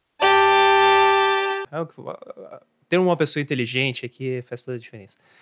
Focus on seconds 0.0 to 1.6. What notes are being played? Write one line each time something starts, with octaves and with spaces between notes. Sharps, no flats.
G4 A5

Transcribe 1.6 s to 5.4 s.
É ter uma pessoa inteligente aqui faz toda a diferença.